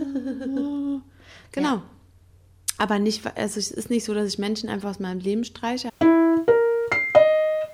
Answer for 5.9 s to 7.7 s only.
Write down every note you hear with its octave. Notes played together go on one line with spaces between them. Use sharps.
E4
A#4
C7
D#5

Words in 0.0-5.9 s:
Genau. Aber nicht, also es ist nicht so, dass ich Menschen einfach aus meinem Leben streiche,